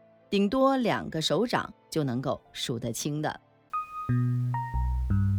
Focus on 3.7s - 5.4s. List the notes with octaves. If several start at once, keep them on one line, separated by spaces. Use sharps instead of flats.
D#6
B2
A#5
B1
G2